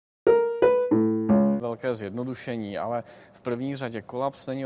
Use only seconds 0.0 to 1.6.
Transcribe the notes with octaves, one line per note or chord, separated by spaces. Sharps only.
A#4
B4
A2
C#2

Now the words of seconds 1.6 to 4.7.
velké zjednodušení, ale v první řadě kolaps není